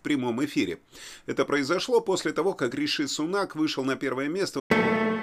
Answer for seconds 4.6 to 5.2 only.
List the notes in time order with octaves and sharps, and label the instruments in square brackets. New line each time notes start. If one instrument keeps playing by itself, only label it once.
[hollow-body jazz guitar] A3